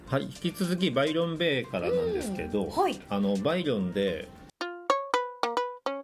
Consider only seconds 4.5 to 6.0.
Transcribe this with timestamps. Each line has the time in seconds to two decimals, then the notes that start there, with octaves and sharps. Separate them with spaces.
4.61 F4
4.90 C#5
5.14 B4
5.43 A#3
5.57 B4
5.86 C#4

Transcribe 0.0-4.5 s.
はい引き続きバイロンベイからなんですけど、うん。はい。あのバイロンで